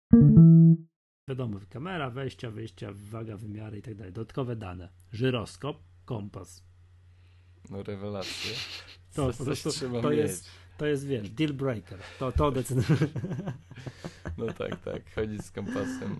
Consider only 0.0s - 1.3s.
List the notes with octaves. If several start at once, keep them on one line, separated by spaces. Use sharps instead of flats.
A#3
D3
A3
E3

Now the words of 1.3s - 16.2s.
wiadomo, kamera, wejścia, wyjścia, waga, wymiary i tak dalej. Dodatkowe dane. Żyroskop, kompas. No rewelacje. To, po prostu, to, jest, to jest, wiesz, deal breaker. To, to decyduje. No tak, tak, chodzić z kompasem.